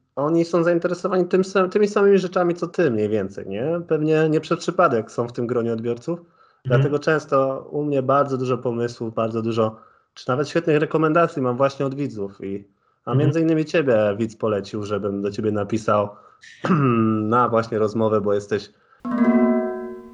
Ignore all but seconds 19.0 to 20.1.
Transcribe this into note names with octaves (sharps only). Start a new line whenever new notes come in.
B3
A3
A#3
F#4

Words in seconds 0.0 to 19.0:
oni są zainteresowani tym, tymi samymi rzeczami, co ty mniej więcej, nie? Pewnie nie przez przypadek są w tym gronie odbiorców, mhm. dlatego często u mnie bardzo dużo pomysłów, bardzo dużo, czy nawet świetnych rekomendacji mam właśnie od widzów i a mhm. między innymi ciebie widz polecił, żebym do ciebie napisał na właśnie rozmowę, bo jesteś,